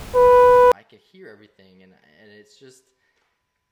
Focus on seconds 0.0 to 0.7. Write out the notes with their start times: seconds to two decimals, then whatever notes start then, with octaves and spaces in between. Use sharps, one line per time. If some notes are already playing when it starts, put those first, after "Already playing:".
0.16 B4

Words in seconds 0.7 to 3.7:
I can hear everything and and it's just